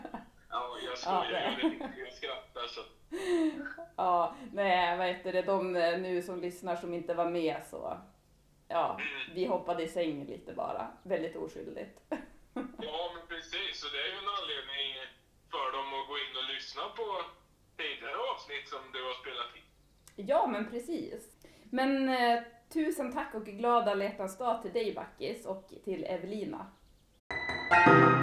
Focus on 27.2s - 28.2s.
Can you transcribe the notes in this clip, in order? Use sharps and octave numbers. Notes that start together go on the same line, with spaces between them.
B6
B6
F5 A5 F6 G6 A#6 D#7
C3 E3 D#6
D#6